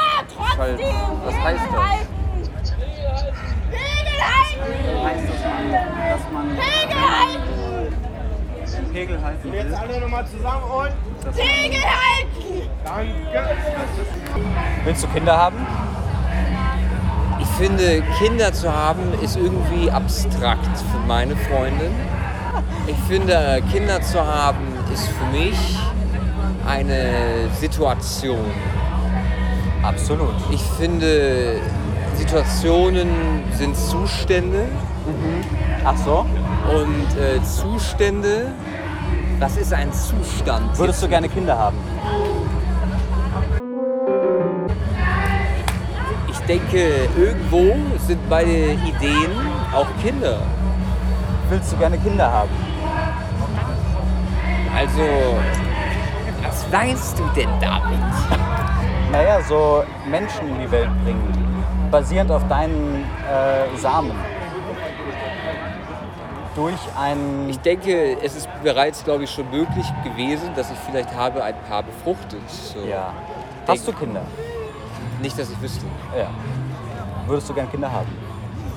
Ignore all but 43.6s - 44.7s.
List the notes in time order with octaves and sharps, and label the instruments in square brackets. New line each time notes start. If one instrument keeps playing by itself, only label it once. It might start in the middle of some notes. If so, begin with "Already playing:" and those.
Already playing: [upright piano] B3
[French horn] C4
[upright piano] G3
F#3
F3